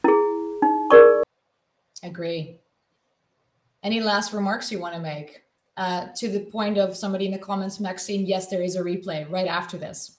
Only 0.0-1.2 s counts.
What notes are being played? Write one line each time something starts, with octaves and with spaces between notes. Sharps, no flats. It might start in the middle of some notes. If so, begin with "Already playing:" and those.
E4 G#4
D#4
G#4 A#4 D5 C#6